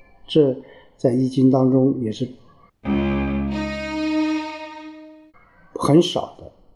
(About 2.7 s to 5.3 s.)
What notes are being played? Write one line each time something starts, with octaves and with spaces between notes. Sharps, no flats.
C#2
D#4